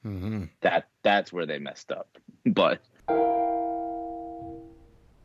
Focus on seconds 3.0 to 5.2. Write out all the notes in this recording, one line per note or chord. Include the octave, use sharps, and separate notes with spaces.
E4 A#4 F5 G5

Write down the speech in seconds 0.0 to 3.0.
Mm-hmm. That that's where they messed up. But